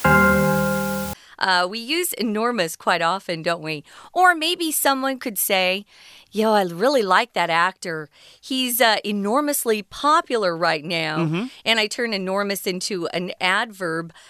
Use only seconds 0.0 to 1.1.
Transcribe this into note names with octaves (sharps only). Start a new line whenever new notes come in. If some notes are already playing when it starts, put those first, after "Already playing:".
D#2 G3 C5 G#5 F6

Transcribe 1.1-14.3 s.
Uh, we use enormous quite often, don't we? Or maybe someone could say, Yo, I really like that actor. He's uh, enormously popular right now. And I turn enormous into an adverb